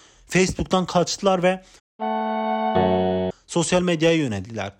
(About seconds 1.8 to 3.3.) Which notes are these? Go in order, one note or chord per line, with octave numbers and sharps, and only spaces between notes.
A3 F#5
F#2